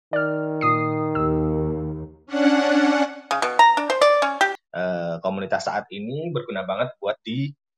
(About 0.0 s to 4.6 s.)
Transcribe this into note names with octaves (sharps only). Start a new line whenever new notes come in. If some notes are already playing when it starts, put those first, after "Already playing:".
D#3 D5 F6
A#2 D#6 C7
D#2 E6
C#4 D4 F#5
C#3
B2
A#5
D4
C5
D5
C#4
G4